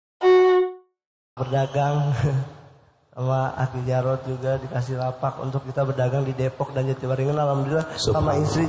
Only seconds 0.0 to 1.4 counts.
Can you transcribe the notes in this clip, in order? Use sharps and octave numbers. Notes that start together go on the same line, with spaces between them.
F#4